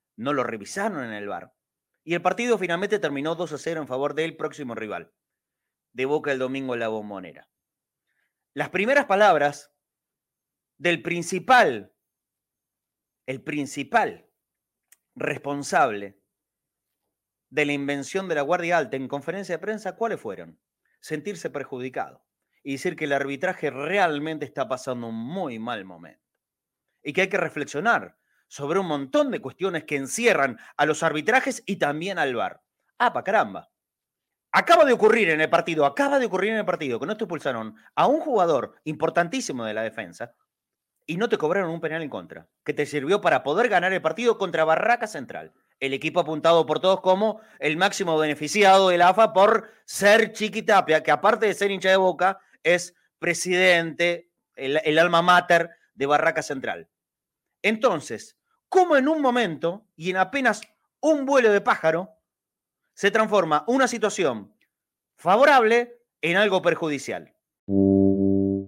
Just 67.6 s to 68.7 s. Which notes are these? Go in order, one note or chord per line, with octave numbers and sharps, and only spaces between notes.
G2
G2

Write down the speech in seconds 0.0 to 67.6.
no lo revisaron en el bar Y el partido finalmente terminó 2 a 0 en favor del próximo rival, de Boca el domingo en la bombonera. Las primeras palabras del principal, el principal responsable de la invención de la Guardia Alta en conferencia de prensa, ¿cuáles fueron? Sentirse perjudicado y decir que el arbitraje realmente está pasando un muy mal momento y que hay que reflexionar sobre un montón de cuestiones que encierran a los arbitrajes y también al VAR. Ah, pa' caramba. Acaba de ocurrir en el partido, acaba de ocurrir en el partido que no te expulsaron a un jugador importantísimo de la defensa y no te cobraron un penal en contra, que te sirvió para poder ganar el partido contra Barraca Central. El equipo apuntado por todos como el máximo beneficiado del AFA por ser Chiquitapia, que aparte de ser hincha de boca, es presidente, el, el alma mater de Barraca Central. Entonces, cómo en un momento y en apenas un vuelo de pájaro se transforma una situación favorable en algo perjudicial.